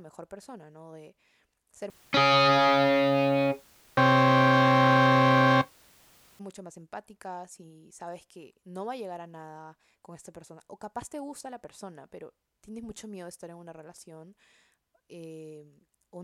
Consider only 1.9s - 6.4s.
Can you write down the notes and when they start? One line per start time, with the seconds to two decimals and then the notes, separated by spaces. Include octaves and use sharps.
2.14 C#4 G#4
3.97 C3 C5 C#5 G5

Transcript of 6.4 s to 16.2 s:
mucho más empática si sabes que no va a llegar a nada con esta persona. O capaz te gusta la persona, pero tienes mucho miedo de estar en una relación. Eh, o